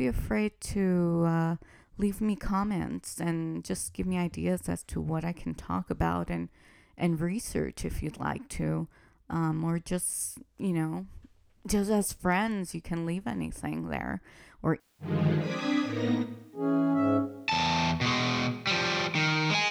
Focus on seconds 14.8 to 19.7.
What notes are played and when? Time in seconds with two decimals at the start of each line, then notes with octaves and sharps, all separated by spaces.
14.98 G2 D3 D#3 F3 G#3
15.37 C4 D4 D6 D#6 G#6 B6
15.82 A2 A#3 B3 D#4 A#6
16.56 E3 C#4 G#4
16.94 G#2 E5
17.49 E2 A5
18.01 B2 G#3
18.67 F3 G3
19.15 D#3
19.50 G#3 G#5